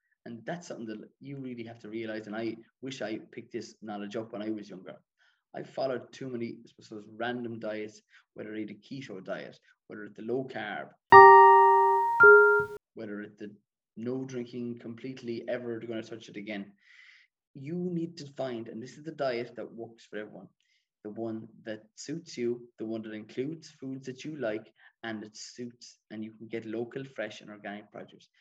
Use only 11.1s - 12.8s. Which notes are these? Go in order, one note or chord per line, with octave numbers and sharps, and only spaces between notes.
G4 G5 A#5 D6
G#4 F6